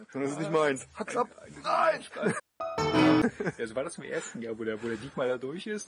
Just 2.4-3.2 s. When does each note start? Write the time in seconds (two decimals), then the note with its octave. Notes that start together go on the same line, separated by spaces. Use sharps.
2.60 E5 F#5 D#6
2.78 G1 D#2 A4
2.94 B2 E3 F#3 B3 C4 D#4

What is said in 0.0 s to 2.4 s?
Und das ist nicht meins. Hack's ab. Nein!